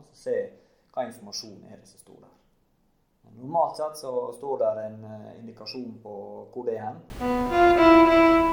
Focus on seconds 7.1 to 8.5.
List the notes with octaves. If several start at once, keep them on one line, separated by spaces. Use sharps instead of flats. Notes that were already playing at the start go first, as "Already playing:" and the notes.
B3
F4
E4
E4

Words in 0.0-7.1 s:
og se hva informasjon er det som står der. Normalt sett så står det en eh, indikasjon på hvor det er hen,